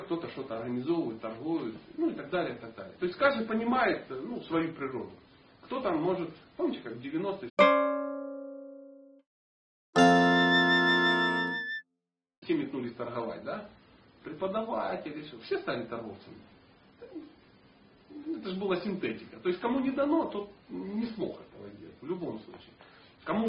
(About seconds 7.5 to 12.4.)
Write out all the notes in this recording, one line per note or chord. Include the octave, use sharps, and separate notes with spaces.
C#4 C5 D5
F2 A#3 E4 F4 F5 A6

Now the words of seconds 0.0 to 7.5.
кто-то что-то организовывает, торгует, ну и так далее, и так далее. То есть каждый понимает ну, свою природу. Кто там может, помните, как в 90-е